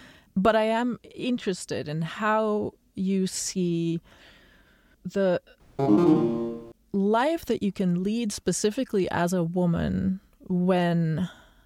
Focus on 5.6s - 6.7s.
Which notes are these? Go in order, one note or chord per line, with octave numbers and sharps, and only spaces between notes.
C#3
G#2
F3
D#3
A#2